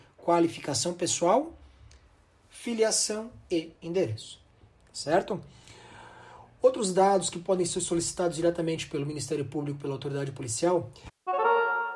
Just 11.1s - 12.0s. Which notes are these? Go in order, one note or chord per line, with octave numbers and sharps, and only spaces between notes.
F#4
C#5
A4
A#4